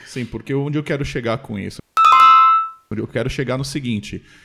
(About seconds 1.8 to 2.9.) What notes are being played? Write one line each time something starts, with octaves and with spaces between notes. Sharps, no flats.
E6
D#6
C6
E6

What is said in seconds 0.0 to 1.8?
Sim, porque onde eu quero chegar com isso?